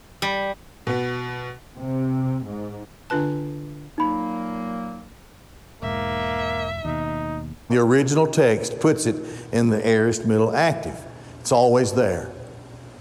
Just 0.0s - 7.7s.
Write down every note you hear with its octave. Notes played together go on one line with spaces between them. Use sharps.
G3
B2 B3
C3
G#2
D3 D4 F4 B4 A5
A#2 F#3 A#3 D#4 B5
E1 G#2 A#3 E5
D#2 B2 D#4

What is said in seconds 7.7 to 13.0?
the original text puts it in the aorist middle active. It's always there.